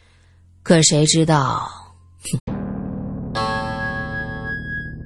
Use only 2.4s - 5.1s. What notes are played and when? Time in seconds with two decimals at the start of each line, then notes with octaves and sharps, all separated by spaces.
2.47 D#1 C2 F#2
3.35 A2 A3 G#6